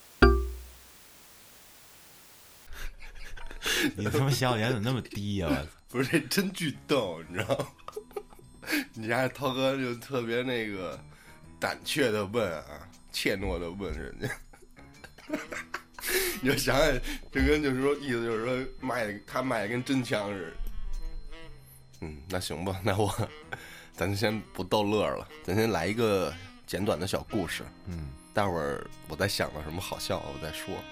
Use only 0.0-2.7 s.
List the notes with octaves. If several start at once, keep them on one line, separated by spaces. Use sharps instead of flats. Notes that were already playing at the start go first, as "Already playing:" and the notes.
B1 F4 G4 D6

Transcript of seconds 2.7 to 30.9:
你他妈笑点怎么那么低呀！不是这真巨逗，你知道吗？你家涛哥就特别那个胆怯的问啊，怯懦的问人家，你就想想，这跟就是说意思就是说卖的他卖的跟真枪似的。嗯，那行吧，那我咱先不逗乐了，咱先来一个简短的小故事。嗯，待会儿我再想到什么好笑，我再说。